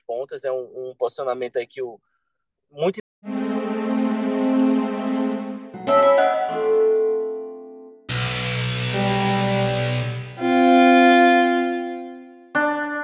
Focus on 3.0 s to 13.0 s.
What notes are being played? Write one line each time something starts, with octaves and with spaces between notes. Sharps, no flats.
G#3 A3 C4
F#3
C4 C#4 A4 E5
E4
D#5 F#5 G5 F#6
A3 C4 D4 F4
B1
G3
C4 F4
D4